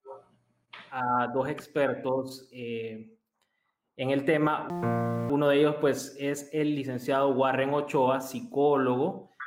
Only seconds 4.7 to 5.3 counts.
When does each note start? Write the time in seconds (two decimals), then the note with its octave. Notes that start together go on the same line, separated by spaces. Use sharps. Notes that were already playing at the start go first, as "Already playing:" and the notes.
Already playing: F3
4.83 A#2